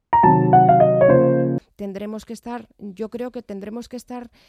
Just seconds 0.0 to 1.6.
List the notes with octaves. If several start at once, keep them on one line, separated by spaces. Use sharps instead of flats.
A#5
C3 D#3 F#3 A5
F#5
F5
D#5
C#5
C#3 F3 A#3 C5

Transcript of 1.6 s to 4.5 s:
tendremos que estar yo creo que tendremos que estar